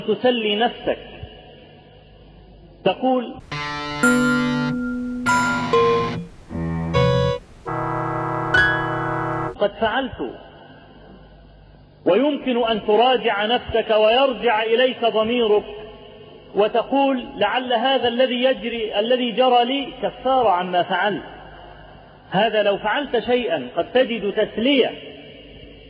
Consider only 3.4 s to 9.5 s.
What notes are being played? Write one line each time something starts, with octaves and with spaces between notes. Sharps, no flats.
D3
B3 F6
E2 A#2 B5 F6
A#4 C6
E2
D#1 C3 F3 B4 C#5
B2 D#3 E4
F#6 G#6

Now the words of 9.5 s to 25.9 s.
قد فعلت. ويمكن أن تراجع نفسك ويرجع إليك ضميرك وتقول لعل هذا الذي يجري الذي جرى لي كفارة عما فعلت. هذا لو فعلت شيئا قد تجد تسلية.